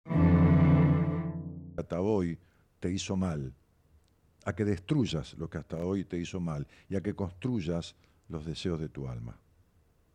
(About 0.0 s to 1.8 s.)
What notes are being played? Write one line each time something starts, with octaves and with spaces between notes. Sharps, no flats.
F2 D3 E3